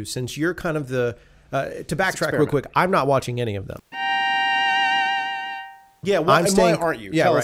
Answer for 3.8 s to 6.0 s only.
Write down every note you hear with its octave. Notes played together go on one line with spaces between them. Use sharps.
G5 A#5